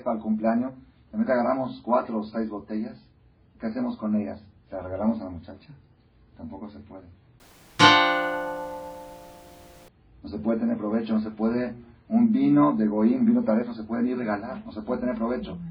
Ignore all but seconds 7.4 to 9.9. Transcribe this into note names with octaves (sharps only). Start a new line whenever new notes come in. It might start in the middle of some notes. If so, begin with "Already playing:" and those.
F3 D4 F#5 G5